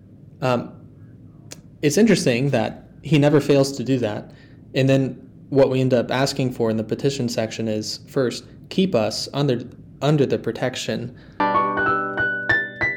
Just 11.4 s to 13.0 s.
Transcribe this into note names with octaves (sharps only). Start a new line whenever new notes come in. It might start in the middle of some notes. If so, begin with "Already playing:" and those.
Already playing: B2 G3 D4 G4
C#6
F#6
E6
F#6
A6
B6